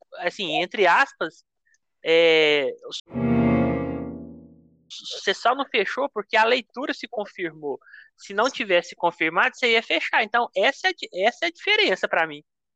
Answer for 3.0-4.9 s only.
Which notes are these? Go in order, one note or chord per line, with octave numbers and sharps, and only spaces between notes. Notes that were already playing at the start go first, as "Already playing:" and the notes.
E2 C3 F3 A#3 C#4